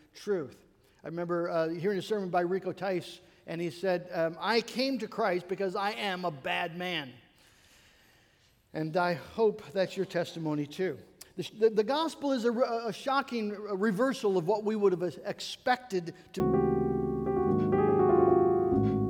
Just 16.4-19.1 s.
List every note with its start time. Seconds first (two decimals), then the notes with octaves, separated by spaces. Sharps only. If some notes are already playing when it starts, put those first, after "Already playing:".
Already playing: D2 C#3 E3 G#3 C4 F#4
16.54 G4
17.26 G4
17.36 F#4
17.46 G#2 D#3 F#3 A#3 D4
17.72 G4
17.78 G#4
17.89 G4
17.99 F#4
18.09 F4
18.18 F#4
18.28 F4
18.71 A1 G#2 D#3 F#4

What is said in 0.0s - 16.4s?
truth. I remember uh, hearing a sermon by Rico Tice, and he said, um, I came to Christ because I am a bad man. And I hope that's your testimony too. The, the, gospel is a, a shocking reversal of what we would have expected to